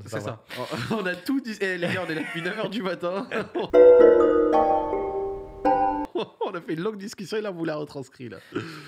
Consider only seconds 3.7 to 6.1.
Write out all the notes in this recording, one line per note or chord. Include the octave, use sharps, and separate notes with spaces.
D#4 F#4 B4 C#5 E5 A#5
D#4 F4 A#4 C5 C#5 D#5
C5 D#6
D5 D#5 G5 A5 C#6
G4
D4 C5 G5 A5 B5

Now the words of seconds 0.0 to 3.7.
C'est ça. On a tout dit. Eh, les gars, on est là depuis 9h du matin.